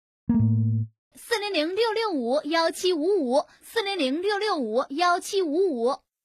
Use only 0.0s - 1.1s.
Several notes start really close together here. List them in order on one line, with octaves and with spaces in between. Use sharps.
A#3 A3 A2